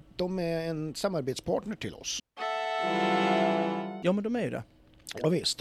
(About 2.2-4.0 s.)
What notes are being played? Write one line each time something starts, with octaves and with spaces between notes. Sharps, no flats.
A4 E5 F#5
C#3 E3 F#3 G3 F4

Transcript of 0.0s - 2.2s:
de är en samarbetspartner till oss.